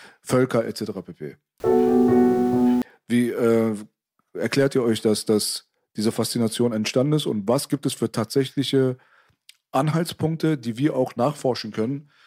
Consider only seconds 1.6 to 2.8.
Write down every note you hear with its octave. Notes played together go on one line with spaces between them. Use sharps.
B2 F#4 A4
B2 G4
B2 F#4
B2
B2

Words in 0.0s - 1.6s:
Völker etc. pp.